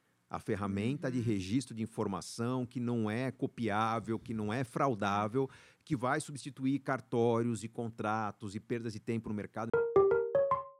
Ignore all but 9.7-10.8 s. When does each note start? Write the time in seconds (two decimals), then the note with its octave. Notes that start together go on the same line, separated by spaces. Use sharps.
9.74 A#4
9.96 G4
10.11 A#4
10.35 C#5
10.51 C6